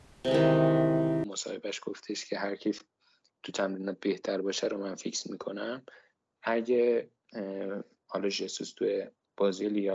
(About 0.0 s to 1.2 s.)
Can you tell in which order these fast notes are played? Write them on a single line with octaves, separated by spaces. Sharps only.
C3 G#3 E3 D#3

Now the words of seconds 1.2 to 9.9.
مصاحبهش گفتش که هر کی تو تمرینات بهتر باشه رو من فیکس می‌کنم. اگه حالا ژسوس تو بازی لیگ